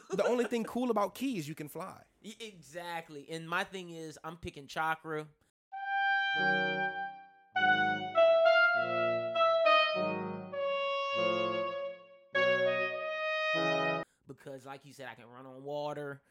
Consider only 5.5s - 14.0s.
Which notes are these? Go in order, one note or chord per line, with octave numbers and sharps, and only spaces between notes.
G5
F#2 D#3 F#3
G#2 D#3 F#3 F#5
E5
F5
A#2 F3 E5
E5
D#5
G#2 D#3 F#3
C#5
A2 F3
B2 F#3 C#5
D#5
D#5
F#2 C#3 E3